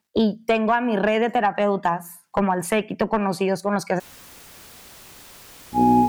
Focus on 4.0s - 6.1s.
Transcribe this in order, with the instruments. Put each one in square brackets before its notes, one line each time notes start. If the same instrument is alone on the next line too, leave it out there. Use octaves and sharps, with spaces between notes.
[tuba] B1 [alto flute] G#5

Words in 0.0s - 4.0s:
Y tengo a mi red de terapeutas, como al séquito, conocidos con los que has